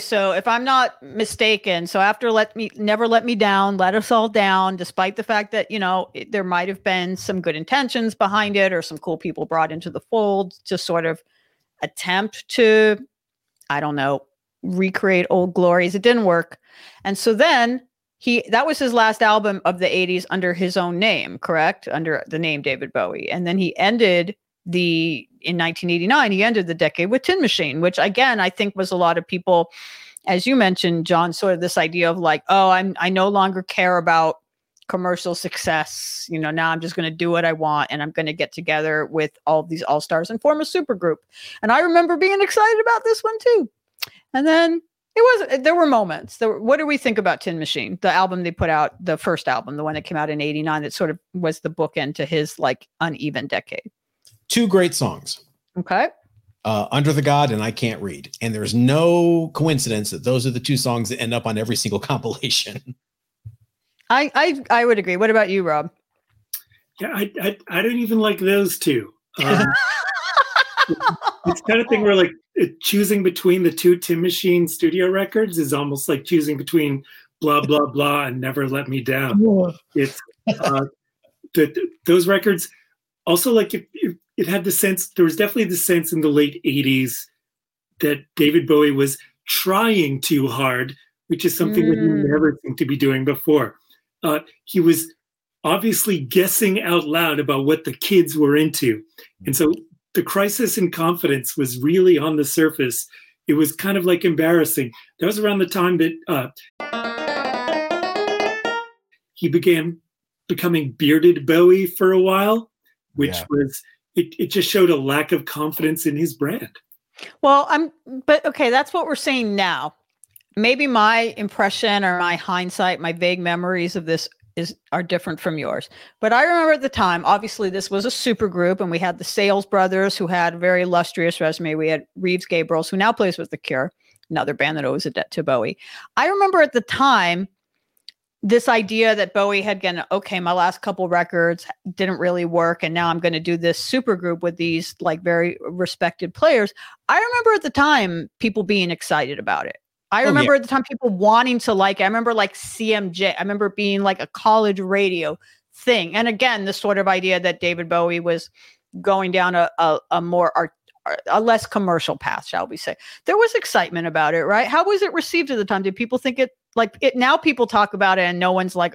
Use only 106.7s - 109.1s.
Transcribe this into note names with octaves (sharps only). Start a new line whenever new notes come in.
D4
A#3
A#3
D#4
D4
C#4
C4
B3
E4
D#4
F4
F#4
G#4
G#4
G#4
A4
A#4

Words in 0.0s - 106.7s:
So, if I'm not mistaken, so after let me never let me down, let us all down, despite the fact that you know it, there might have been some good intentions behind it or some cool people brought into the fold to sort of attempt to, I don't know, recreate old glories. It didn't work, and so then he that was his last album of the 80s under his own name, correct? Under the name David Bowie, and then he ended the in 1989 he ended the decade with tin machine which again i think was a lot of people as you mentioned john sort of this idea of like oh i'm i no longer care about commercial success. You know now i'm just going to do what i want and i'm going to get together with all these all stars and form a super group and i remember being excited about this one too. And then it was there were moments there were, what do we think about tin machine the album they put out the first album the one that came out in 89 that sort of was the bookend to his like uneven decade two great songs. Okay. Uh, Under the God and I Can't Read. And there's no coincidence that those are the two songs that end up on every single compilation. I I, I would agree. What about you, Rob? Yeah, I I, I don't even like those two. Um, it's kind of thing where like choosing between the two Tin Machine studio records is almost like choosing between blah blah blah and Never Let Me Down. It's uh, the, those records also like it, it, it had the sense there was definitely the sense in the late 80s that david bowie was trying too hard which is something mm. that he mm. never seemed to be doing before uh, he was obviously guessing out loud about what the kids were into and so the crisis in confidence was really on the surface it was kind of like embarrassing that was around the time that uh,